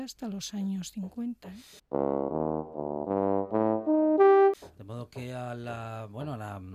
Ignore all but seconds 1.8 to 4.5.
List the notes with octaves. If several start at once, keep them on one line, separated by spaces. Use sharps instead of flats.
C#2
D#2
D2
G2
A2
D#4
G4